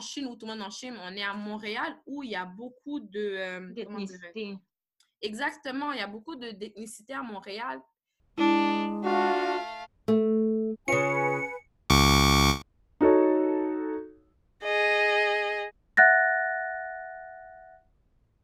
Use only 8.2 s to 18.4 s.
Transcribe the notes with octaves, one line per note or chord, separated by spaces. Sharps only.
G#3 D4 E4
A3 D4 F4 F#4 F5
A3
C#3 C#4 F4 B4 G#5 C#7
C#2 C#6 D6
D#4 F#4 A4 C#5
G#4 D#5
E5 F#5 F#6 A6 A#6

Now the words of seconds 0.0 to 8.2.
Chine où tout le monde est en Chine. On est à Montréal où il y a beaucoup de... Euh, Exactement, il y a beaucoup d'ethnicité à Montréal.